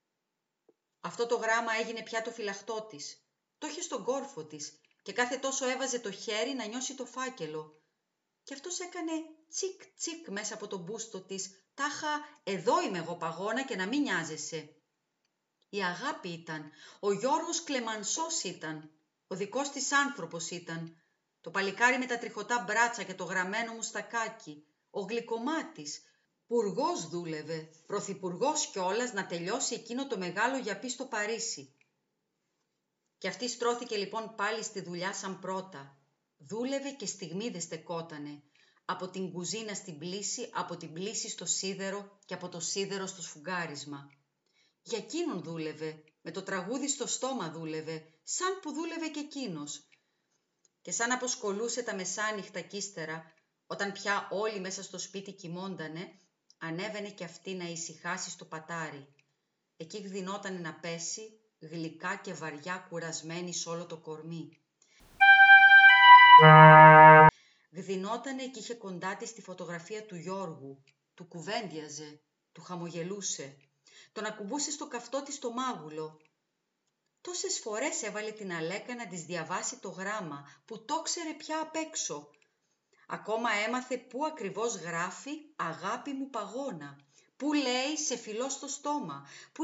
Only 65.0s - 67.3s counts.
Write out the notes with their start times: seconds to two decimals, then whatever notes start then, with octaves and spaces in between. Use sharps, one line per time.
65.21 G5
65.89 B5
66.40 D#3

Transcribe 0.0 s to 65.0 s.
Αυτό το γράμμα έγινε πια το φυλαχτό της. Το είχε στον κόρφο της και κάθε τόσο έβαζε το χέρι να νιώσει το φάκελο και αυτός έκανε τσικ τσικ μέσα από το μπούστο της, τάχα εδώ είμαι εγώ παγώνα και να μην νοιάζεσαι. Η αγάπη ήταν, ο Γιώργος Κλεμανσός ήταν, ο δικός της άνθρωπος ήταν, το παλικάρι με τα τριχωτά μπράτσα και το γραμμένο μου στακάκι, ο γλυκομάτης, πουργός δούλευε, πρωθυπουργός κιόλας να τελειώσει εκείνο το μεγάλο γιαπί στο Παρίσι. Και αυτή στρώθηκε λοιπόν πάλι στη δουλειά σαν πρώτα, Δούλευε και στιγμή δεν στεκότανε. Από την κουζίνα στην πλήση, από την πλήση στο σίδερο και από το σίδερο στο σφουγγάρισμα. Για εκείνον δούλευε, με το τραγούδι στο στόμα δούλευε, σαν που δούλευε και εκείνος. Και σαν αποσκολούσε τα μεσάνυχτα κύστερα, όταν πια όλοι μέσα στο σπίτι κοιμώντανε, ανέβαινε και αυτή να ησυχάσει στο πατάρι. Εκεί γδινότανε να πέσει, γλυκά και βαριά κουρασμένη σ' όλο το κορμί.